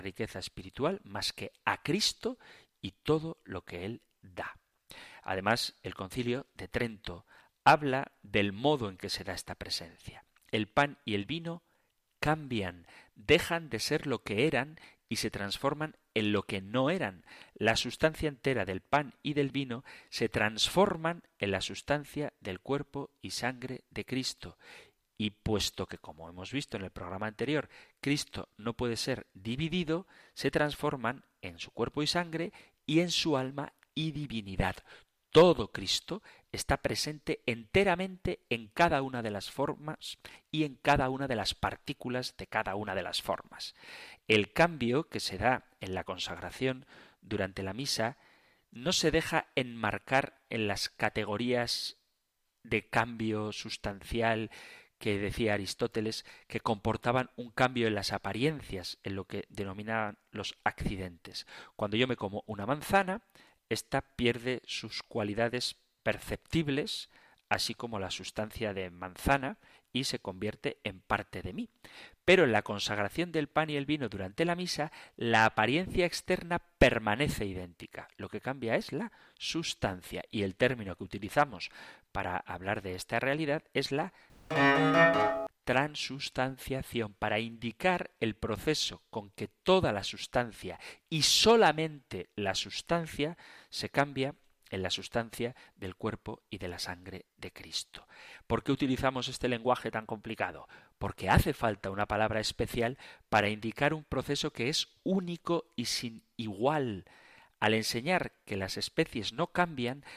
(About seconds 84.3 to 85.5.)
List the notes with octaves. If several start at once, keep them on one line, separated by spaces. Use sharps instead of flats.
D#3
C#3
D#3
E3
G#2